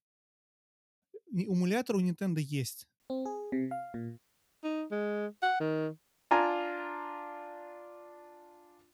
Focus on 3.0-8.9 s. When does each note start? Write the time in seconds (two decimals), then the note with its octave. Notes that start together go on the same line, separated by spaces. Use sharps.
3.10 C4
3.25 G#4
3.52 C3
3.71 F5
3.94 A#2
4.64 D#4
4.91 G#3
5.42 F#5
5.60 D#3
6.31 D4 F4 G#5 A#5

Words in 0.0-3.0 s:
эмулятор у Nintendo есть.